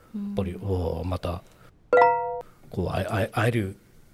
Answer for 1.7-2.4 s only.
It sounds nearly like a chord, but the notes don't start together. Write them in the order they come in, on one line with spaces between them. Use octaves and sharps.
B4 F5 A#5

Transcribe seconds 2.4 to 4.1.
こう会える